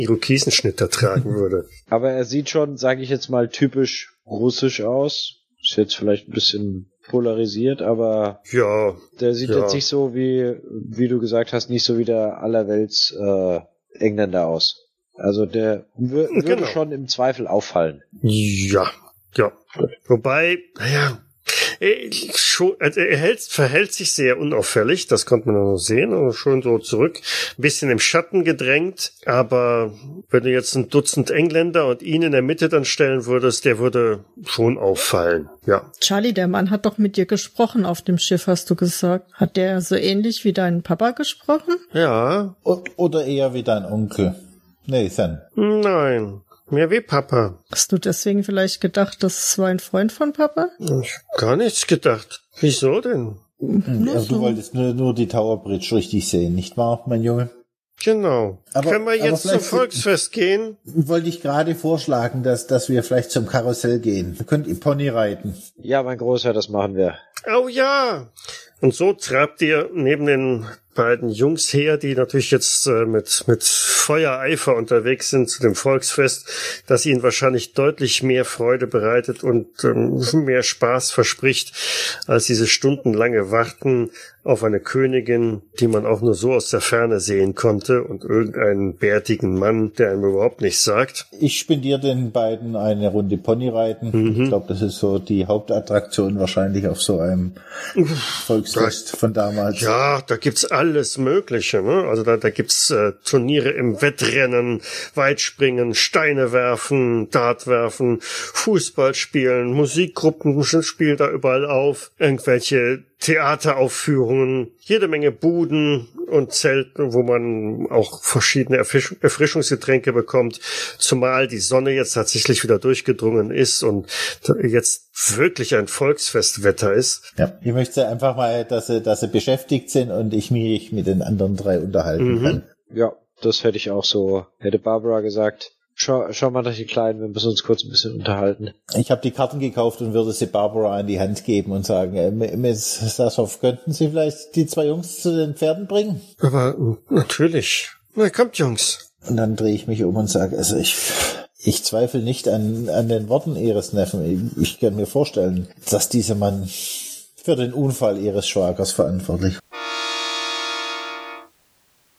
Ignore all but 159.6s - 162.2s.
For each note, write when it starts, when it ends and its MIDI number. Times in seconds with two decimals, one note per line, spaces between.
159.74 161.43 62
159.74 161.43 64
159.74 161.43 65
159.74 161.43 70
159.74 161.43 85
159.74 161.43 87